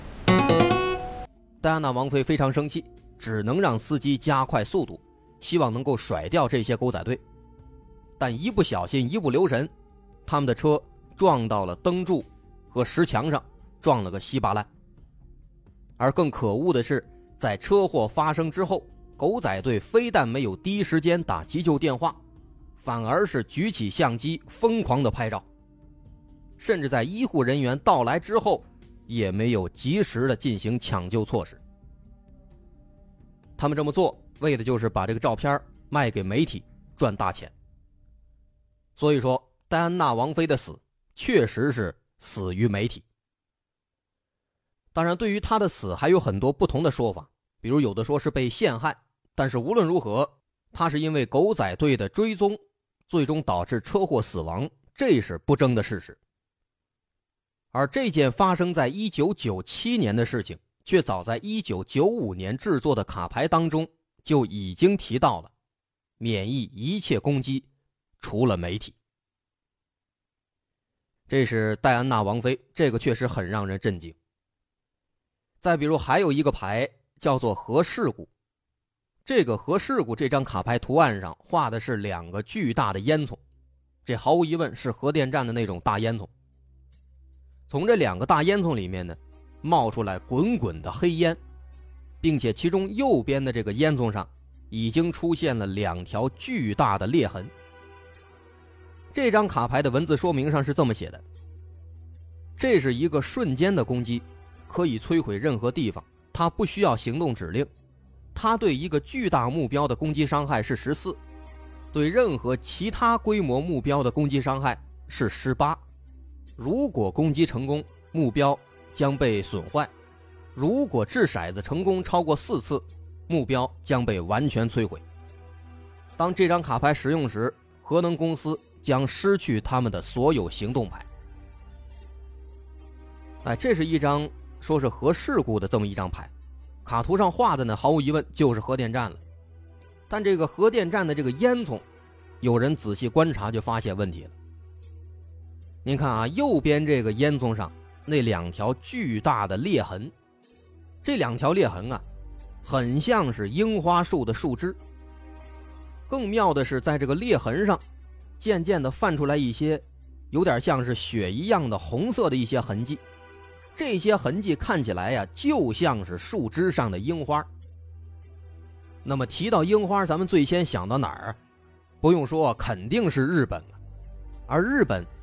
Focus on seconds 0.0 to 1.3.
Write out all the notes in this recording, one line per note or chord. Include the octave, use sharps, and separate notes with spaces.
F#3
C#4
E3
F4
F#4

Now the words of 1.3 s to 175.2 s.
戴安娜王妃非常生气，只能让司机加快速度，希望能够甩掉这些狗仔队。但一不小心，一不留神，他们的车撞到了灯柱和石墙上，撞了个稀巴烂。而更可恶的是，在车祸发生之后，狗仔队非但没有第一时间打急救电话，反而是举起相机疯狂的拍照。甚至在医护人员到来之后，也没有及时的进行抢救措施。他们这么做，为的就是把这个照片卖给媒体赚大钱。所以说，戴安娜王妃的死确实是死于媒体。当然，对于她的死还有很多不同的说法，比如有的说是被陷害，但是无论如何，她是因为狗仔队的追踪，最终导致车祸死亡，这是不争的事实。而这件发生在一九九七年的事情，却早在一九九五年制作的卡牌当中就已经提到了，免疫一切攻击，除了媒体。这是戴安娜王妃，这个确实很让人震惊。再比如，还有一个牌叫做核事故，这个核事故这张卡牌图案上画的是两个巨大的烟囱，这毫无疑问是核电站的那种大烟囱。从这两个大烟囱里面呢，冒出来滚滚的黑烟，并且其中右边的这个烟囱上，已经出现了两条巨大的裂痕。这张卡牌的文字说明上是这么写的：这是一个瞬间的攻击，可以摧毁任何地方，它不需要行动指令，它对一个巨大目标的攻击伤害是十四，对任何其他规模目标的攻击伤害是十八。如果攻击成功，目标将被损坏；如果掷骰子成功超过四次，目标将被完全摧毁。当这张卡牌使用时，核能公司将失去他们的所有行动牌。哎，这是一张说是核事故的这么一张牌，卡图上画的呢，毫无疑问就是核电站了。但这个核电站的这个烟囱，有人仔细观察就发现问题了。您看啊，右边这个烟囱上那两条巨大的裂痕，这两条裂痕啊，很像是樱花树的树枝。更妙的是，在这个裂痕上，渐渐的泛出来一些，有点像是血一样的红色的一些痕迹。这些痕迹看起来呀，就像是树枝上的樱花。那么提到樱花，咱们最先想到哪儿？不用说，肯定是日本了。而日本。